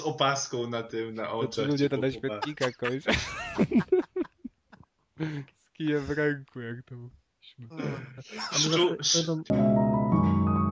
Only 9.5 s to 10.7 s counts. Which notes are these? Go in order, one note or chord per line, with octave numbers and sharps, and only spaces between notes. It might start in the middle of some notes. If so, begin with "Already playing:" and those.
Already playing: C#2 B2 G#3 C#4 D#5
E5
A#5
B5
F#2 D#3 G#3 C#6
D#6
C#6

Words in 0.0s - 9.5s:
opaską na tym, na To oczach. ludzie ci to na śmietnikach kończą. Z kijem w ręku, jak to mówiliśmy. Szczu...